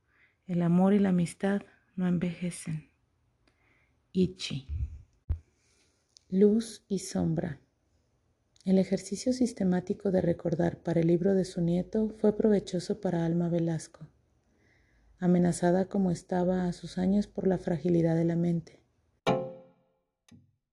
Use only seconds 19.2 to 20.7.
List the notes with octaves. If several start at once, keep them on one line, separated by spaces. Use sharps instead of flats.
C3 F3 F#3 A3 C4 C#4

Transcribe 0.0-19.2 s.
El amor y la amistad no envejecen. Ichi. Luz y sombra. El ejercicio sistemático de recordar para el libro de su nieto fue provechoso para Alma Velasco, amenazada como estaba a sus años por la fragilidad de la mente.